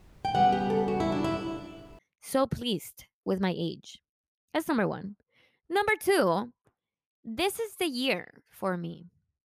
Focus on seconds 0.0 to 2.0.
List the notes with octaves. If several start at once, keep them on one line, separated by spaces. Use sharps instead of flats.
G5
C#3 G3 B3 F#5
G4
A4
F#4
E4
D4
E4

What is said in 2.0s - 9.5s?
so pleased with my age. That's number one. Number two, this is the year for me.